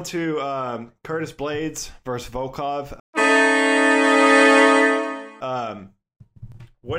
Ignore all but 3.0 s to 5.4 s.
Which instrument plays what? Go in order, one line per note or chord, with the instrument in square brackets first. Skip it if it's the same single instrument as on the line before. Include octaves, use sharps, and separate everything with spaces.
[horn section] A3 C#4 D#4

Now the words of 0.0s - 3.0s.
to um, Curtis Blaydes versus Volkov.